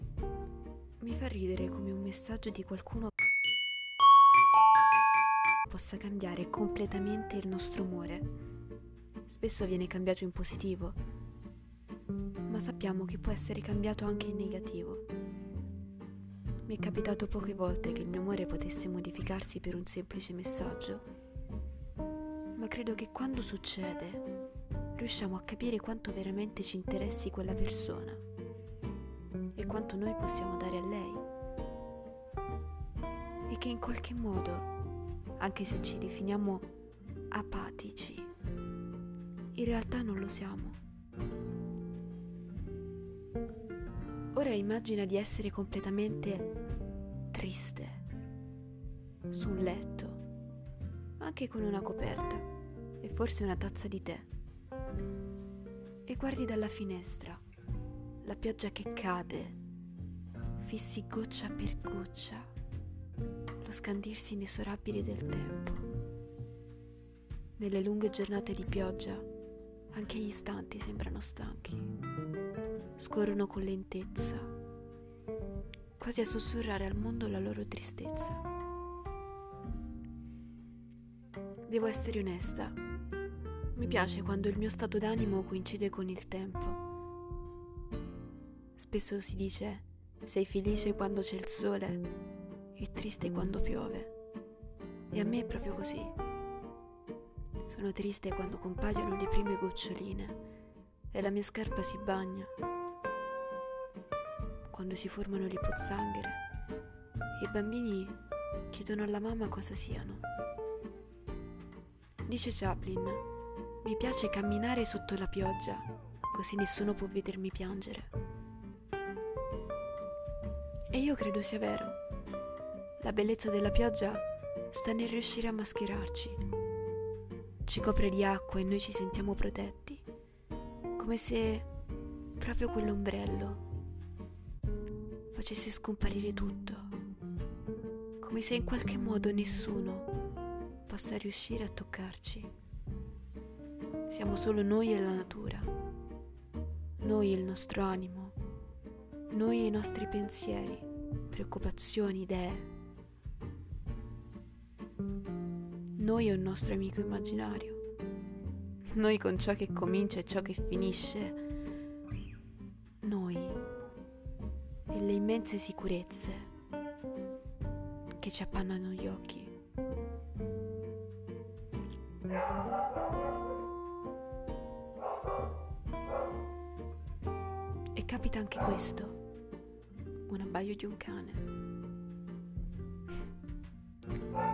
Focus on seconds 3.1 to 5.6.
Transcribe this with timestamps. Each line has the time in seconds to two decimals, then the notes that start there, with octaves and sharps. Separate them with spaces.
3.19 C#7
3.44 F#7
4.00 C#6
4.34 D7
4.54 A5
4.75 G#6
4.92 D#7
5.14 D7
5.45 D7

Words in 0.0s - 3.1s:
Mi fa ridere come un messaggio di qualcuno